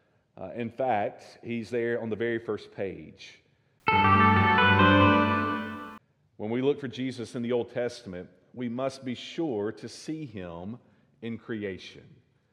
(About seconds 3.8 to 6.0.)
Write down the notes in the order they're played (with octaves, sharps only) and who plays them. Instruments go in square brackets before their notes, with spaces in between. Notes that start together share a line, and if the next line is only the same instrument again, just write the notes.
[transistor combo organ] G2 [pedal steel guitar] A4
[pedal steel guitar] G4
[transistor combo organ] A3
[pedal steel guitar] A4
[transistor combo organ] F#3 [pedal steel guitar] A4
[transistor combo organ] G2 [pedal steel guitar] B4
[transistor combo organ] D4 [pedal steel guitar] C5
[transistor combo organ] A3 [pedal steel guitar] B4